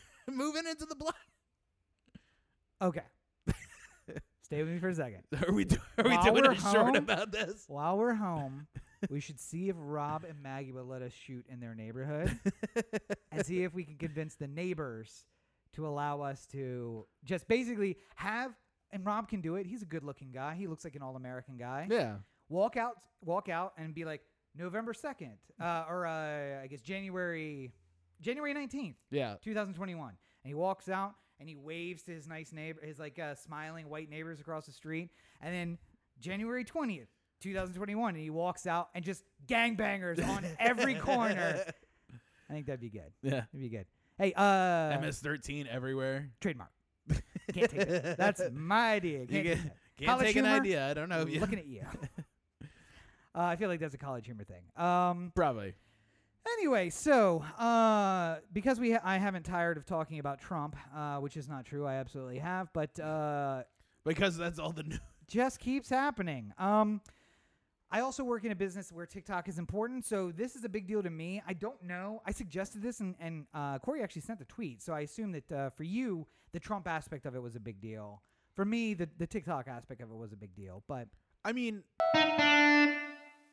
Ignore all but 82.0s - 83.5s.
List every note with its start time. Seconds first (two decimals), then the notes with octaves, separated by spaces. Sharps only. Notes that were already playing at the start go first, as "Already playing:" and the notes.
Already playing: E5 F#5
82.14 D#4
82.39 D4